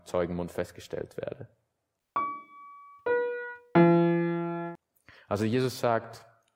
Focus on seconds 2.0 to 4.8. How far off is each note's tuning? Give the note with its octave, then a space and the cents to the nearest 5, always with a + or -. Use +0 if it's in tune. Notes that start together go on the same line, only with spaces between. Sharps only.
C#6 +45
B4 -35
F3 -45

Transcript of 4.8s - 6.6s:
Also Jesus sagt,